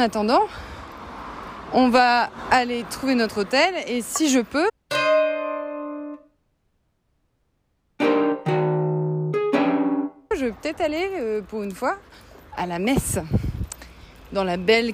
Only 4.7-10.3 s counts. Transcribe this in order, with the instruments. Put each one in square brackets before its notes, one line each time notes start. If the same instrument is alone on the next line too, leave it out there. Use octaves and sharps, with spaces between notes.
[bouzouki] D4 C5 D#5
[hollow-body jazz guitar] D4 D#4 G4 G#4 A#4 C5
D#3 F#4
G#4
C#4 D4 G4 B4 E5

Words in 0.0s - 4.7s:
attendant, on va aller trouver notre hôtel. Et si je peux,